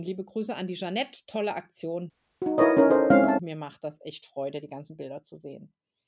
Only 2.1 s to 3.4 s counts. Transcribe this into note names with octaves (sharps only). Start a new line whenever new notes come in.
D#4 F#4
E4 A#4 B4 C#5 D#5
C#4 D#4 A#4 C#5
A4 C5 D#5
G#3 C4 C#4 D#4 E4 F5
E5 A5